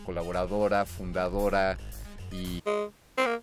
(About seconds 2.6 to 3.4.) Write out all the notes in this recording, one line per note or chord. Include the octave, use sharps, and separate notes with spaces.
G#3
C4
A#3